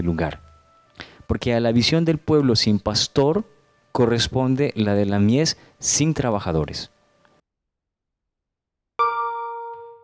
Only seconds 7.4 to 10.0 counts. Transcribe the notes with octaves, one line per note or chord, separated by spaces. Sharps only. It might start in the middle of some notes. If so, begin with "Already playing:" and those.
A#4 D6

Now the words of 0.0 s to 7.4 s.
lugar. Porque a la visión del pueblo sin pastor corresponde la de la mies sin trabajadores.